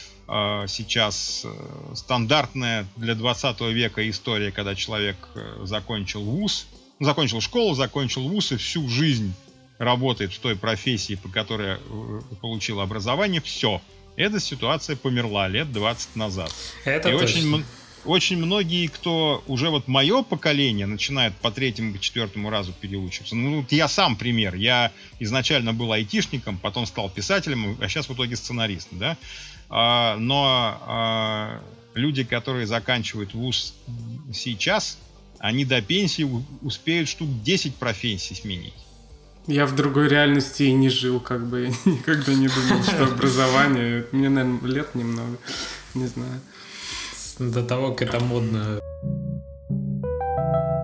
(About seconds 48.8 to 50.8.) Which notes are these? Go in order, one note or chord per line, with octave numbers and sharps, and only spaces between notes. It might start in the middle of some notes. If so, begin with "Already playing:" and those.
Already playing: D#2 C#5
C#3 E3 G3
C#2
C#3 G3
D#2 B4
G5
C#3 E3 E5
E5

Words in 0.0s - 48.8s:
э, сейчас э, стандартная для 20 века история, когда человек э, закончил вуз, закончил школу, закончил вуз и всю жизнь работает в той профессии, по которой получил образование, все. Эта ситуация померла лет 20 назад. Это и точно. очень очень многие, кто уже вот мое поколение начинает по третьему, по четвертому разу переучиваться. Ну, вот я сам пример. Я изначально был айтишником, потом стал писателем, а сейчас в итоге сценаристом, да. А, но а, люди, которые заканчивают вуз сейчас, они до пенсии успеют штук 10 профессий сменить. Я в другой реальности и не жил, как бы никогда не думал, что образование. Мне, наверное, лет немного, не знаю до того, как это модно.